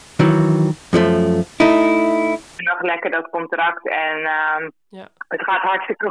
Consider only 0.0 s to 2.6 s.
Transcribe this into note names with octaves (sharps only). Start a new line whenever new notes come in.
D#3 E3 F#3
F#2 F3 G#3 A3
A3 D#4 E4